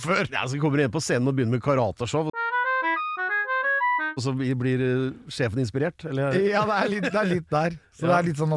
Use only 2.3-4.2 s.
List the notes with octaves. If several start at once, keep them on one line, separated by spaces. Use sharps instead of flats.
A#4
B4
C5
E4
D#6
F#4
G#4
C5
C#5
B5
D#4